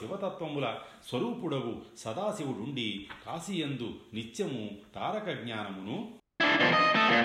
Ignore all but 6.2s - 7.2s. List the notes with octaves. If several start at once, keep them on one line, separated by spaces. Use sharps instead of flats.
D4 E4
B2 F3
D#5
A3 A4
D#2 A#2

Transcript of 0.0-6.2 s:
శివతత్వముల స్వరూపుడగు సదాశివుడుండి కాశీయందు నిత్యము తారక జ్ఞానమును